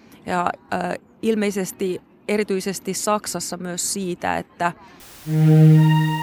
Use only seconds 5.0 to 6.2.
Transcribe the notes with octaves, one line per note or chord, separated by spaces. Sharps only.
D#3
A#5